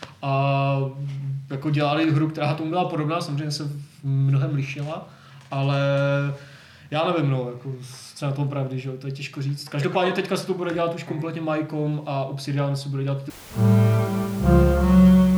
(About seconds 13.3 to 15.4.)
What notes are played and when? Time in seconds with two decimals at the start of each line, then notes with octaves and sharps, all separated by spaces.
13.53 A2 G3
14.40 C#2 F3
14.81 F#3